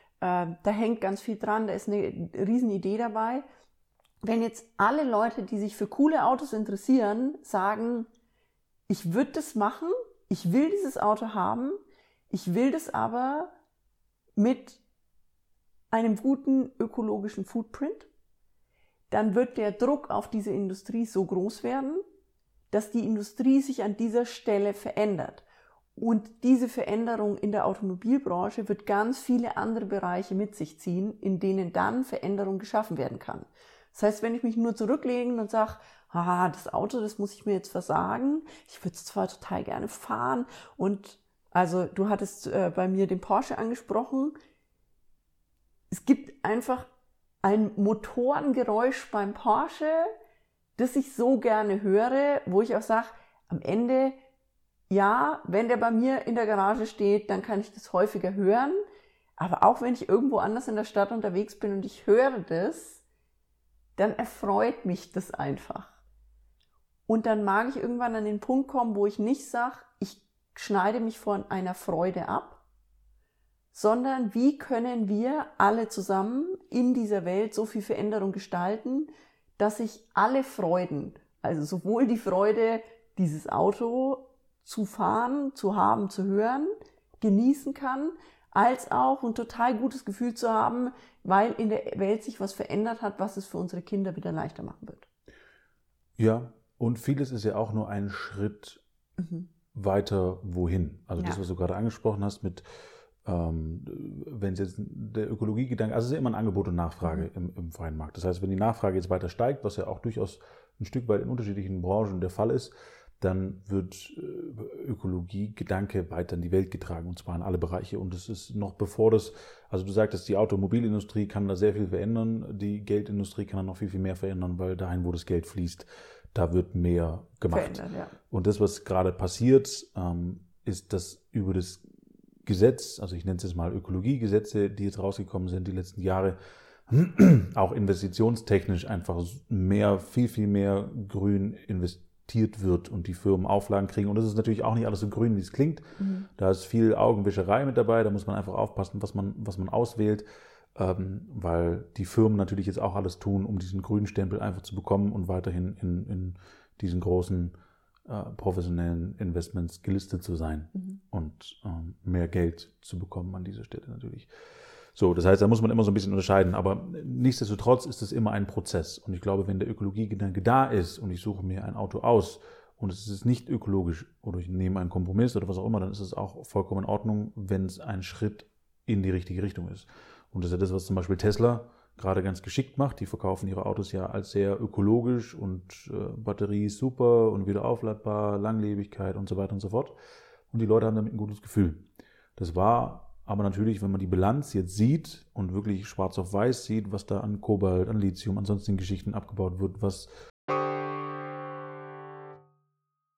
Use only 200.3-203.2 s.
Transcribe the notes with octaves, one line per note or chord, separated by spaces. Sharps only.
D3 G4 C5 G5 C#6 D#6